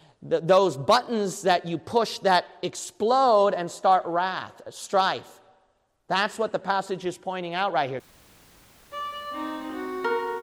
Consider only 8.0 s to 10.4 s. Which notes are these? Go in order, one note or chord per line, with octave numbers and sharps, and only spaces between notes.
D5
C4 D#4
F#4
A#4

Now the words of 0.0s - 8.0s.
th- those buttons that you push that explode and start wrath, strife. That's what the passage is pointing out right here.